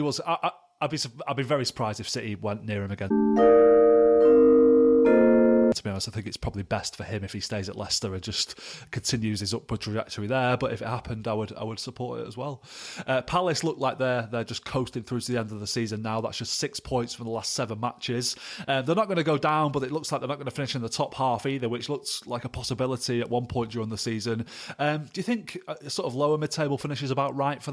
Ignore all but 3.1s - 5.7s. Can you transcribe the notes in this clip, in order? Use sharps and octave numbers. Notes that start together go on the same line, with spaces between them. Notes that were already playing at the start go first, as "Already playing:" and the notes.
Already playing: A3 D4 G4
D#4 A#4 D5 F5
C4 D#4 A#4
A#3 F4 A4 C5 D#5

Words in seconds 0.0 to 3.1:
We'll see. I, I, I'd be I'd be very surprised if City went near him again.